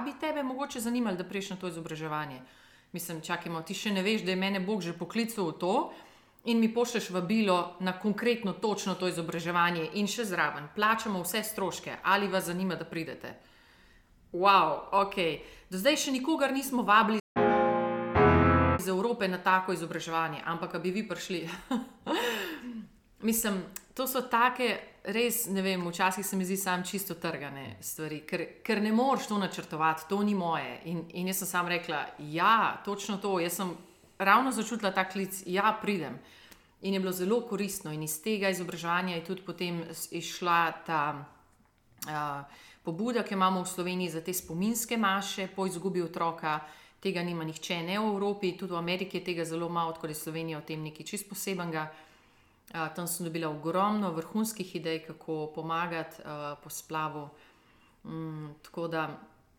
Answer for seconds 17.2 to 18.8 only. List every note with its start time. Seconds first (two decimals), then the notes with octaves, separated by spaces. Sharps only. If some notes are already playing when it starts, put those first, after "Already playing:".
17.36 A#2 F3 G#3
18.15 F2 C3 E3 G#3 B3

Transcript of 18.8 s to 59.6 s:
iz Evrope na tako izobraževanje, ampak bi vi prišli. Mislim, to so take, res ne vem, včasih se mi zdi sam čisto trgane stvari, ker, ker ne moreš to načrtovati, to ni moje. In, in jaz sem sam rekla, ja, točno to. Jaz sem ravno začutila ta klic, ja, pridem. In je bilo zelo koristno, in iz tega izobraževanja je tudi potem išla ta. Uh, pobuda, ki imamo v Sloveniji za te spominske maše po izgubi otroka. Tega nima nihče, ne v Evropi, tudi v Ameriki je tega zelo malo, kot je Slovenija o tem nekaj čist posebenega. Uh, tam sem dobila ogromno vrhunskih idej, kako pomagati uh, po splavu. Um, tako da